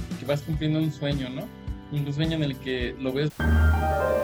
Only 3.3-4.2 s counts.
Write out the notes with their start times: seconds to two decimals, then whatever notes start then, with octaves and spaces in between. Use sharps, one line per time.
3.39 D#2 D#3 A#3 G6
3.56 F6
3.73 G5
3.82 D#5
3.91 D5
4.00 C5
4.08 D5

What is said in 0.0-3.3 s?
que vas cumpliendo un sueño, ¿no? Un sueño en el que lo ves